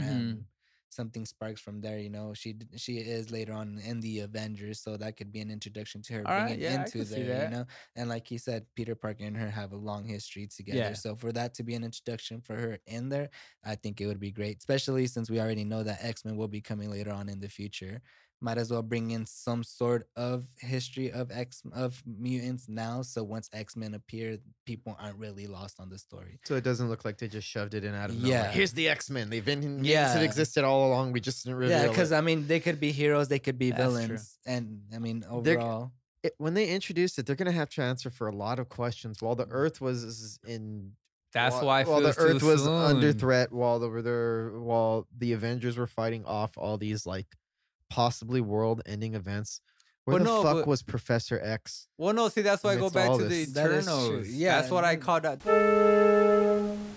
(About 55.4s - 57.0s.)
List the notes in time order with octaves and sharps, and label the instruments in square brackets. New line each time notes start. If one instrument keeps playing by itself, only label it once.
[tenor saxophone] G#3 [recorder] A4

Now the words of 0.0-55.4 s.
and something sparks from there. You know, she she is later on in the Avengers, so that could be an introduction to her All right, bringing yeah, into there. You know, and like he said, Peter Parker and her have a long history together. Yeah. So for that to be an introduction for her in there, I think it would be great, especially since we already know that X Men will be coming later on in the future. Might as well bring in some sort of history of X of mutants now, so once X Men appear, people aren't really lost on the story. So it doesn't look like they just shoved it in out of nowhere. Yeah. Here's the X Men. They've been Yeah. yeah. existed all along. We just didn't reveal yeah, because. I mean, they could be heroes, they could be That's true. villains, and I mean, They're- overall, It- when they introduced it, they're going to have to answer for a lot of questions. While the Earth was in, That's while, why I while the Earth too was under threat, while the there, while the Avengers were fighting off all these like possibly world-ending events. Where But the no, fuck but- was Professor X? Well, no, see, that's why I go back to the this. That is true. Eternals. Yeah, that's what I and- called out.